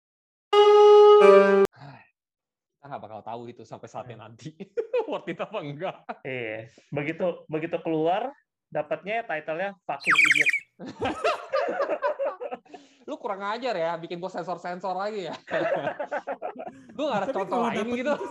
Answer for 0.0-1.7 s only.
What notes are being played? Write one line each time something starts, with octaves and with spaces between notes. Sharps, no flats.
G#4
G3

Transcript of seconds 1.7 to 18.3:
Kita nggak bakal tahu itu sampai saatnya nanti. Worth it apa enggak? Iya. Begitu begitu keluar dapatnya title-nya fucking idiot. Lu kurang ajar ya, bikin gua sensor-sensor lagi ya. Lu nggak ada Tapi contoh lain gitu.